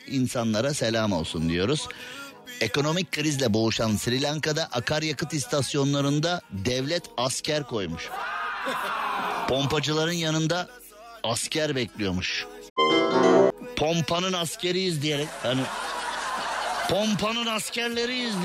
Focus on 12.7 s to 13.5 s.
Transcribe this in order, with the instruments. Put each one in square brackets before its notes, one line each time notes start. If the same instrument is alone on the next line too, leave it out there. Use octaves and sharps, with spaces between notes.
[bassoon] D#2 [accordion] C6
[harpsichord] E3 E4
[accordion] C3 F#3 [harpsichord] C#4 F#4
[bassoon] C2 [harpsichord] C5 E5 B5
[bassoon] G3